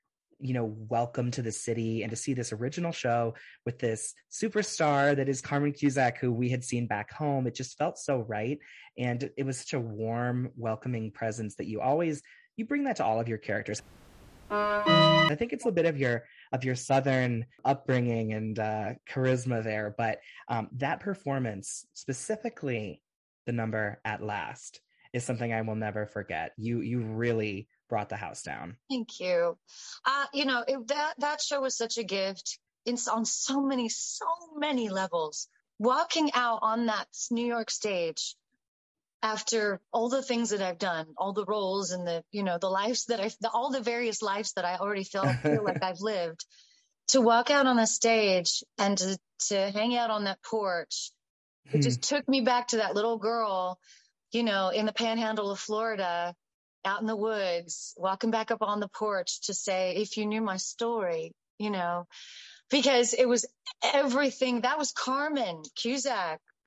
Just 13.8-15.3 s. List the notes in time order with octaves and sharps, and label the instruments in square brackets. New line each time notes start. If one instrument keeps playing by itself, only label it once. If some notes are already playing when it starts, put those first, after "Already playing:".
[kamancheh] G#3
[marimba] D#3 F#3 E4 [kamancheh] D#5 B5